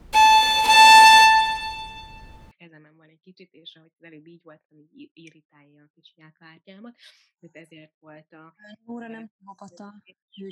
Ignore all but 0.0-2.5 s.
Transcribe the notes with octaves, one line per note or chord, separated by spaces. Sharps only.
A5
A5